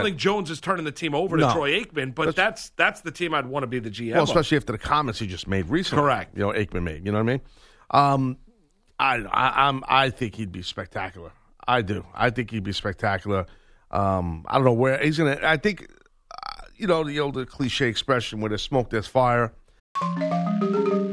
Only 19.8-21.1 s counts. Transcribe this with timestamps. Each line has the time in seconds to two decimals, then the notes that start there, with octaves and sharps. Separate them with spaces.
19.95 C#6
20.01 F3 C6
20.17 C#4 D#5
20.31 F3 F5
20.47 G#3
20.61 G3 G4
20.73 C#4 G#4
20.86 G4
20.91 G3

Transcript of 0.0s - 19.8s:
think Jones is turning the team over to Troy Aikman, but that's that's the team I'd want to be the GM. Well, of. especially after the comments he just made recently. Correct. You know, Aikman made. You know what I mean? Um, I, I, I'm, I think he'd be spectacular. I do. I think he'd be spectacular. Um, I don't know where he's gonna. I think, uh, you know, the old cliche expression: "Where there's smoke, there's fire."